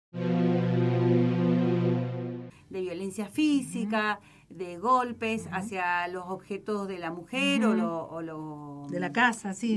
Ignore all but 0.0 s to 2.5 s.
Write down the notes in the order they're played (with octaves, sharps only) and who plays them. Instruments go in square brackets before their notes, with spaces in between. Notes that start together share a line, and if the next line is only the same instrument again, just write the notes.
[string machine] B2 F3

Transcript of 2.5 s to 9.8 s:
de violencia física, de golpes hacia los objetos de la mujer o, los de la casa, sí.